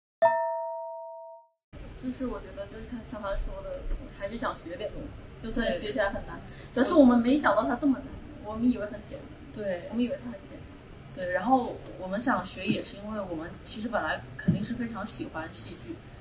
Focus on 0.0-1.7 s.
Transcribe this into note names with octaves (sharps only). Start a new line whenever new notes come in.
E5 A#5